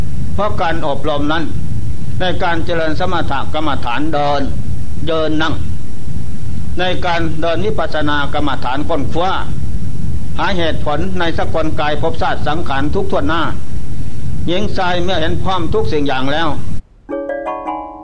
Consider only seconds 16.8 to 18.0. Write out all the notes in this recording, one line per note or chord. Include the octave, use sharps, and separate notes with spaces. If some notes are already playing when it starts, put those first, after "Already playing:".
D4 E4 G#4 C#5
C#5 D5 F5
D#5 F#5 A5 B5 C#6
D#4 F#5 G#5 B5 C6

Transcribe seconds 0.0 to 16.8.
เพราะการอบรมนั้นในการเจริญสมถกรรมฐานเดินเดินนั่งในการเดินวิปัสสนากรรมฐานค้นคว้าหาเหตุผลในสกลกายภพศาสตร์สังขารทุกทวนหน้าหญิงชายเมื่อเห็นพร้อมทุกสิ่งอย่างแล้ว